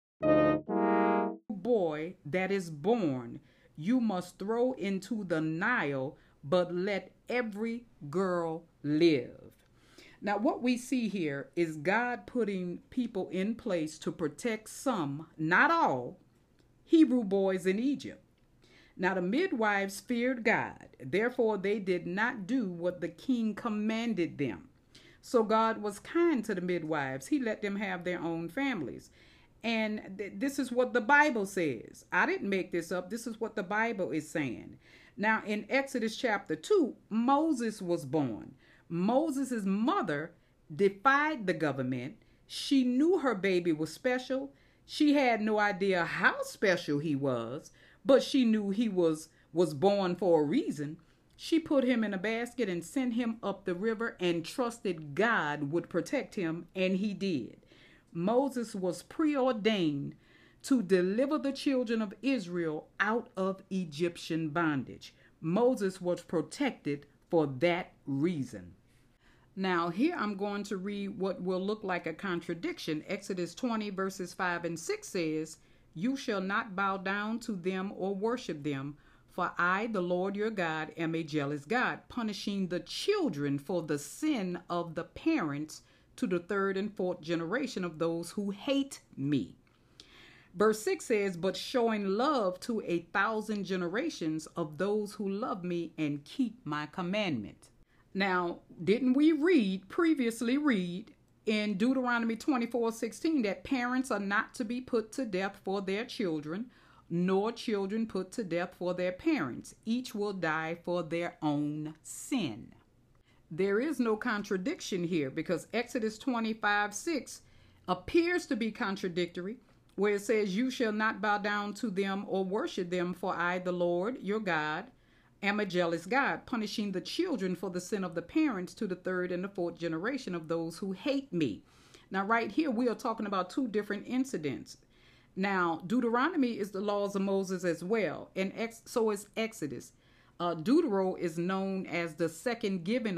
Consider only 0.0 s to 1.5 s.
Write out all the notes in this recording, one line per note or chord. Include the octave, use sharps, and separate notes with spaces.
D2 G#2 F3 D#4 D#5
G3 G#3 A#3 E4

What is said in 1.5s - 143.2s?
boy that is born you must throw into the Nile, but let every girl live. Now, what we see here is God putting people in place to protect some, not all, Hebrew boys in Egypt. Now, the midwives feared God, therefore, they did not do what the king commanded them. So, God was kind to the midwives, He let them have their own families. And th- this is what the Bible says. I didn't make this up. This is what the Bible is saying. Now, in Exodus chapter 2, Moses was born. Moses' mother defied the government. She knew her baby was special. She had no idea how special he was, but she knew he was was born for a reason. She put him in a basket and sent him up the river and trusted God would protect him, and he did. Moses was preordained to deliver the children of Israel out of Egyptian bondage. Moses was protected for that reason. Now, here I'm going to read what will look like a contradiction. Exodus 20, verses 5 and 6 says, You shall not bow down to them or worship them, For I, the Lord your God, am a jealous God, punishing the children for the sin of the parents to the third and fourth generation of those who hate me. Verse 6 says, But showing love to a thousand generations of those who love me and keep my commandments. Now, didn't we read, previously read, in Deuteronomy 24 16, that parents are not to be put to death for their children, nor children put to death for their parents. Each will die for their own sin. There is no contradiction here because Exodus 25 6 appears to be contradictory, where it says, You shall not bow down to them or worship them, for I, the Lord your God, am a jealous God, punishing the children for the sin of the parents to the third and the fourth generation of those who hate me. Now, right here, we are talking about two different incidents. Now, Deuteronomy is the laws of Moses as well, and ex- so is Exodus. Uh, Deutero is known as the second giving